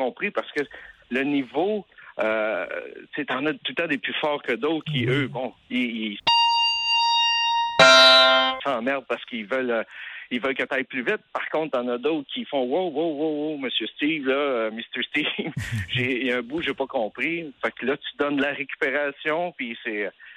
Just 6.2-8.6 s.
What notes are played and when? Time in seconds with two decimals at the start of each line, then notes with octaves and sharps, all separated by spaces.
6.28 A#5
7.79 C4 E5 F6